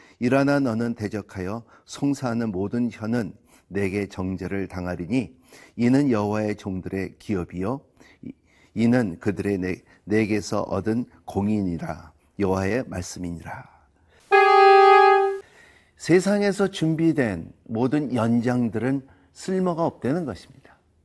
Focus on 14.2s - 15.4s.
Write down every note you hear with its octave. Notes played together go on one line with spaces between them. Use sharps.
G4 G#4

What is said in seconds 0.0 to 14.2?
일어나 너는 대적하여 송사하는 모든 혀는 내게 정죄를 당하리니 이는 여호와의 종들의 기업이요 이는 그들의 내, 내게서 얻은 공인이라 여호와의 말씀이니라.